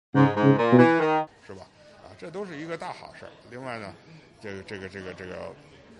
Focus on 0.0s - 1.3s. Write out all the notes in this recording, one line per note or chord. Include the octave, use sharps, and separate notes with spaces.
G#2 C#3
G#2
C#3
A#2
B2
E3
D#3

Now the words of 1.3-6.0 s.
是吧？这都是一个大好事儿。另外呢，这个这个这个这个。